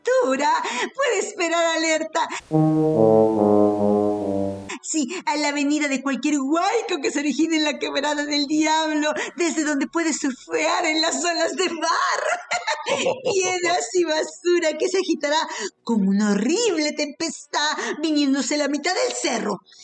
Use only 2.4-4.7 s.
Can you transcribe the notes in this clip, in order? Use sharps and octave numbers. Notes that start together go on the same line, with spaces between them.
D#3
A2
G#2
G#2
G2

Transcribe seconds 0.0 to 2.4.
puede esperar alerta.